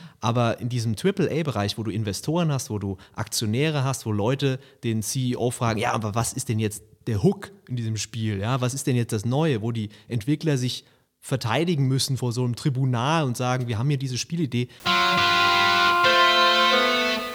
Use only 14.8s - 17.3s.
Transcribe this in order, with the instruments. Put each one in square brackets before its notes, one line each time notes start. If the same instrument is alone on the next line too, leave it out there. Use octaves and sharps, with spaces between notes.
[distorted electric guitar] F#3 [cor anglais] F4
[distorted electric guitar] G4 B4
[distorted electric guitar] A3 [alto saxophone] C5
[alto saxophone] B3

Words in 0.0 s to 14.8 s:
Aber in diesem AAA-Bereich, wo du Investoren hast, wo du Aktionäre hast, wo Leute den CEO fragen, ja, aber was ist denn jetzt der Hook in diesem Spiel? Ja, was ist denn jetzt das Neue, wo die Entwickler sich verteidigen müssen vor so einem Tribunal und sagen, wir haben hier diese Spielidee.